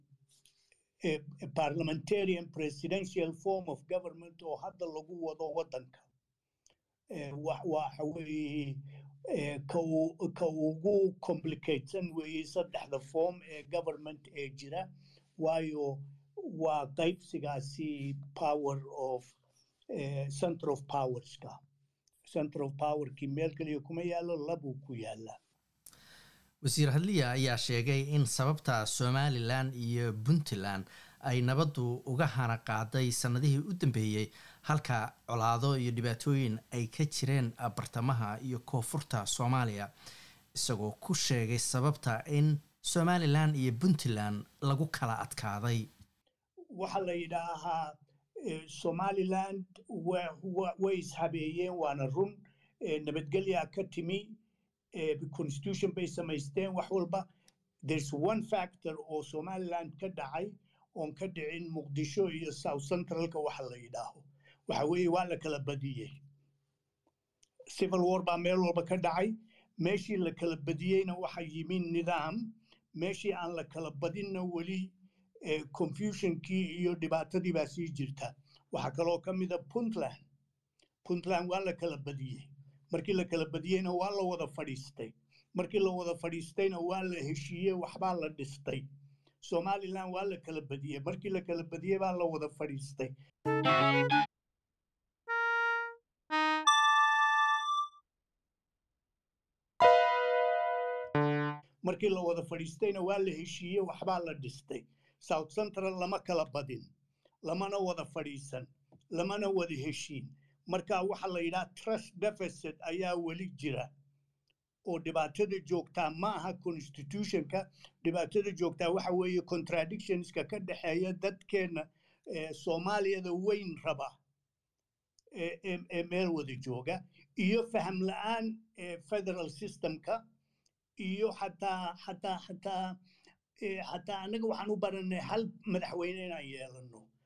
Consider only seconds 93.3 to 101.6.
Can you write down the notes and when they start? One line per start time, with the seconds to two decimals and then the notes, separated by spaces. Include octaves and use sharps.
93.46 C#3 D#4 A4 A5
93.65 C4 F#4 E5
93.80 C#3 C#4
93.93 B4
94.11 D2 D4 G#5
95.29 A#4
96.32 D#4
96.67 A5 D6
99.80 B4 D#5 F5 B5
101.15 D3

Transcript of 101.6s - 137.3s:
Markii la wada fadhiistayna waa la heshiiyey waxbaa la dhistay. South central lama kala badin lamana wada fadhiisan lamana wada heshiin. Marka waxa la yidhaha trust deficit ayaa weli jira oo dhibaatada joogtaa ma aha constitutionka. Dhibaatada joogtaa waxa weeye contradictionska ka dhexeeya dadkeenna soomaaliyada weyn raba ee meel wada jooga iyo faham la'aan federal systemka iyo xataa xataa xataa xataa annaga waxaan u baranay hal madaxweyne inaan yeelano.